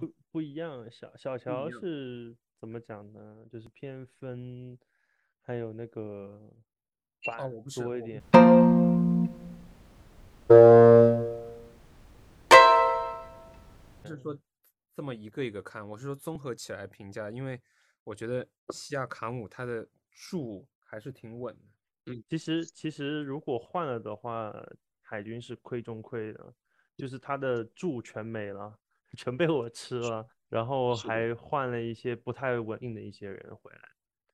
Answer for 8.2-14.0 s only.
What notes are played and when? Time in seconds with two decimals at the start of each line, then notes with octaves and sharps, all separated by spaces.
8.34 F3 A#3 C5 A#5
10.50 A#2
12.51 A#4 C5 E5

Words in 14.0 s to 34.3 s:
不是说这么一个一个看，我是说综合起来评价，因为我觉得西亚卡姆他的柱还是挺稳的。嗯其实其实如果换了的话，海军是亏中亏的，就是他的柱全没了，全被我吃了，然后还换了一些不太稳定的一些人回来，